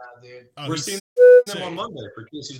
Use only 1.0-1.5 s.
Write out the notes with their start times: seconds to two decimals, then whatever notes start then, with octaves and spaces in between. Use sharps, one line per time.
1.18 B4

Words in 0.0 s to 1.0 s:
yeah, dude. oh, We're he's seeing